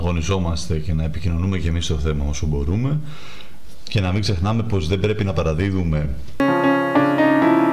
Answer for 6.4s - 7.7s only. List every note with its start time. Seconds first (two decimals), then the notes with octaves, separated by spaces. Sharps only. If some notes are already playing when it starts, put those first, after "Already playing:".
Already playing: C#3 C#4
6.48 F3
6.64 C#4
6.95 C#3 D4
7.18 D#4
7.42 F3 E4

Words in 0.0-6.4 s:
αγωνιζόμαστε και να επικοινωνούμε και εμείς το θέμα όσο μπορούμε και να μην ξεχνάμε πως δεν πρέπει να παραδίδουμε